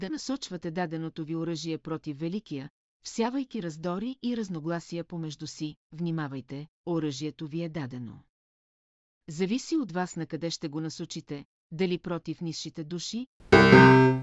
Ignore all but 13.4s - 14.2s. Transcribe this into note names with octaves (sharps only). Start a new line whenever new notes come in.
C2
C3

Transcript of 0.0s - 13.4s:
да насочвате даденото ви оръжие против Великия, всявайки раздори и разногласия помежду си, внимавайте, оръжието ви е дадено. Зависи от вас на къде ще го насочите, дали против низшите души,